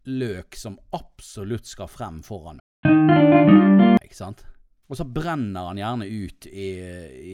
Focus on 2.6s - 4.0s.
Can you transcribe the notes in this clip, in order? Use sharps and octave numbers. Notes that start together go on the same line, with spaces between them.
D#3 D#4
F4
D4
F4
G3 D#4
F4
A#3 F4